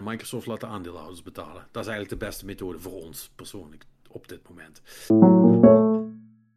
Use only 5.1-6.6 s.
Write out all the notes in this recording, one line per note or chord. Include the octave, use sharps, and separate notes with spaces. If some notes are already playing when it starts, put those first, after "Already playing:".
Already playing: A2
F#3
A#2
A3 C#5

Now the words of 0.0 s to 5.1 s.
Microsoft laat de aandeelhouders betalen. Dat is eigenlijk de beste methode voor ons, persoonlijk, op dit moment.